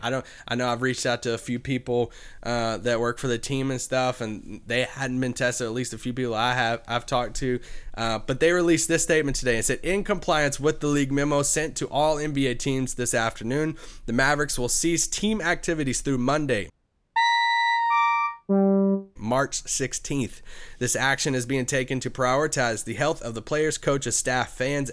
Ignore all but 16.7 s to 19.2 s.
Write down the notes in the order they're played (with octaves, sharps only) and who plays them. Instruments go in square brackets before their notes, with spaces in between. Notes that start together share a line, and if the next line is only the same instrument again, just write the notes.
[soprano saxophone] A#5 [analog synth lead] B6
[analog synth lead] D6
G3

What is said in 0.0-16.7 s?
I don't. I know I've reached out to a few people uh, that work for the team and stuff, and they hadn't been tested. At least a few people I have I've talked to, uh, but they released this statement today and said, in compliance with the league memo sent to all NBA teams this afternoon, the Mavericks will cease team activities through Monday,